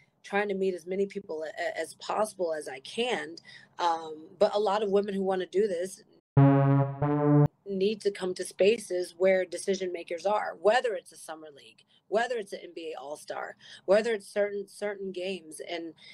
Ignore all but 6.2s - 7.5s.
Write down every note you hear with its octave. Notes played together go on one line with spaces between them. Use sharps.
C#3
D3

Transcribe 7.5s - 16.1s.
need to come to spaces where decision makers are whether it's a summer league whether it's an nba all-star whether it's certain certain games and